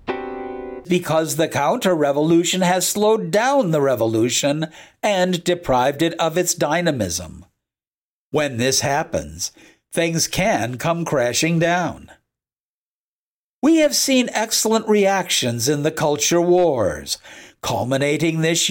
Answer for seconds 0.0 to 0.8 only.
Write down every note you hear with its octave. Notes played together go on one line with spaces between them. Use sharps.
B3 C4 D4 F#4 G4